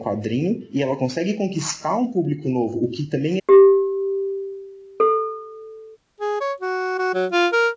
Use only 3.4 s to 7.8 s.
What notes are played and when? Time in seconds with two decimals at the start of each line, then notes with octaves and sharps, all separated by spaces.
3.49 G4
5.00 A4
6.20 G#4
6.41 C#5
6.60 F#4
6.99 F#4
7.14 F#3
7.32 F4
7.53 A#4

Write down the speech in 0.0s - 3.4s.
quadrinho e ela consegue conquistar um público novo, o que também